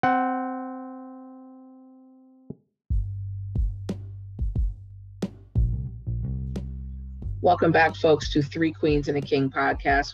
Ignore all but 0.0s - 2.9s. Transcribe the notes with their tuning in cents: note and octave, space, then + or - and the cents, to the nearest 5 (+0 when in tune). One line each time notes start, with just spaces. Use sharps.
C4 -10 F#5 +15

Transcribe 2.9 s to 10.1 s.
Welcome back, folks, to Three Queens and a King podcast.